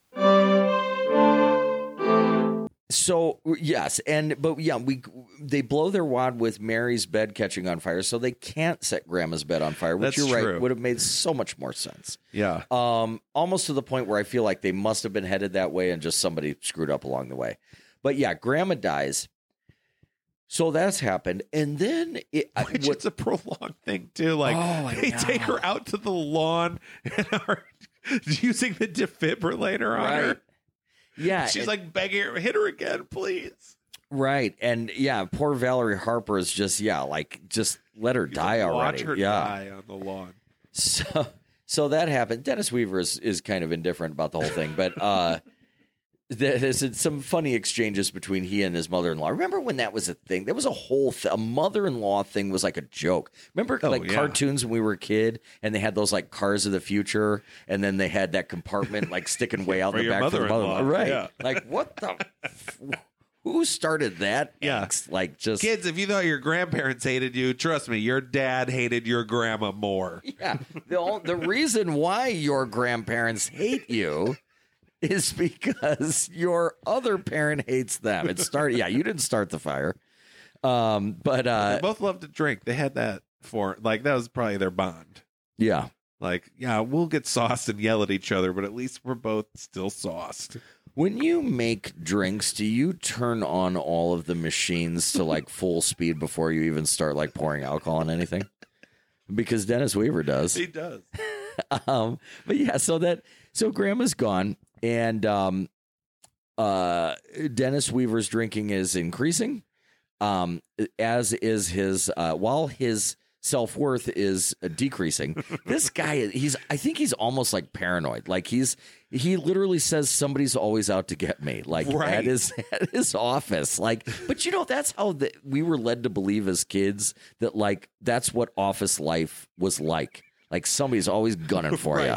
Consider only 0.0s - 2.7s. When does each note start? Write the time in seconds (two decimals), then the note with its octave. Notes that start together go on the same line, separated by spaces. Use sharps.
0.20 G3 C4 D5
0.66 C5
1.11 D3 A3 D4 C5
2.02 E3 A3 C4 G4